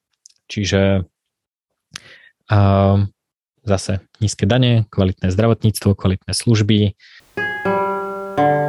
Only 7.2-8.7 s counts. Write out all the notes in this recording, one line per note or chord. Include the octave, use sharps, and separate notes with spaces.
G#4
G3
D3